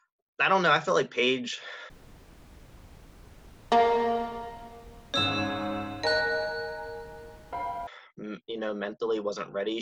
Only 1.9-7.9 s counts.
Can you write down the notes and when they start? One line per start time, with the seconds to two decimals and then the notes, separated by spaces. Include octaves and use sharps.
3.72 A#3
5.14 G#2 C#4 C#5 E6 E7
6.03 A#4 D#5 G#5 A#5 F#6
7.53 F5 G5 B5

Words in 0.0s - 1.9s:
I don't know. I felt like Paige,